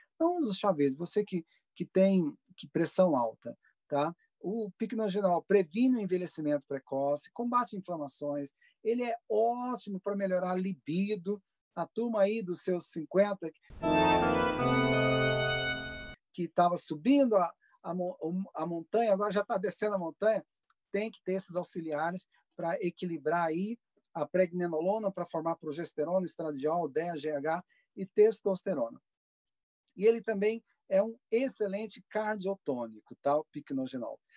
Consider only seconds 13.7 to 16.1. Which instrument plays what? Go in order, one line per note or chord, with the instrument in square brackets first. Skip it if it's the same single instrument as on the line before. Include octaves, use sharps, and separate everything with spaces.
[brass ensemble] F2 A#2 D#3 [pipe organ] A3 D#4 A5 [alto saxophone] E4
[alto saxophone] A#3 [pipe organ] B4
[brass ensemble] C3 A3 [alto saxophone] B3 [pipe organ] F#5
[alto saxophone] D#5